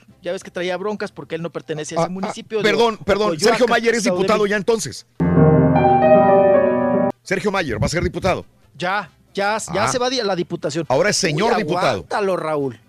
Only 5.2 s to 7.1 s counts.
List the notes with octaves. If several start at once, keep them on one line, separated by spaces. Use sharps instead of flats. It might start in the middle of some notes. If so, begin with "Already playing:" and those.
Already playing: F2 C3 D#3
C3 D#3
B2 G5
D#5
G3
D5
B2 C#5
G3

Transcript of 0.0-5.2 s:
Ya ves que traía broncas porque él no pertenece a ese Ah, municipio. ah, de perdón, perdón. Sergio Mayer es diputado ya entonces.